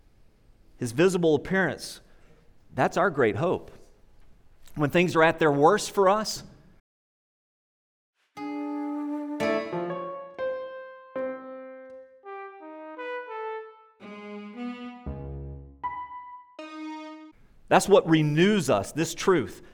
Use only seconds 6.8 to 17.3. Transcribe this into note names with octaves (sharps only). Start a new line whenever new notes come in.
D4 G#4
A3 E4 A4 D5
F3
C#5
C5
C4
G4
D#4
B4
A4
G#3
B3
C#2
B5
D#4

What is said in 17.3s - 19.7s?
that's what renews us, this truth.